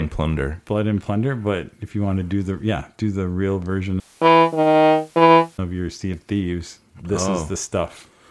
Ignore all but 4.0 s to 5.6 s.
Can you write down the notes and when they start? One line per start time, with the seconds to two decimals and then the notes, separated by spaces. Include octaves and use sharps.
4.22 E3
4.53 D#3
5.16 E3